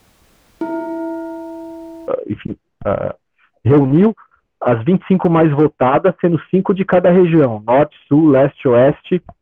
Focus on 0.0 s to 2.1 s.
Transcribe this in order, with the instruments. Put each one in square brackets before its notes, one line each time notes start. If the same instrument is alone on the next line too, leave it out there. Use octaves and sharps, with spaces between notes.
[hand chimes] E4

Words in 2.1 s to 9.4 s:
enfim, uh, reuniu as 25 mais votadas, sendo cinco de cada região, norte, sul, leste, oeste